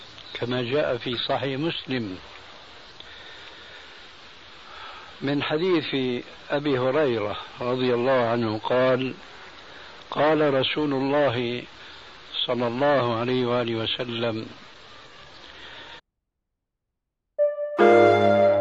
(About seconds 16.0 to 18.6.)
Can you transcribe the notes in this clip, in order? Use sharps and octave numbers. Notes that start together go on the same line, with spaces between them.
D5
G#2 F4 G#4 A#4 F5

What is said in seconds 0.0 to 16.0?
كما جاء في صحيح مسلم. من حديث أبي هريرة رضي الله عنه قال قال رسول الله صلى الله عليه وآله وسلم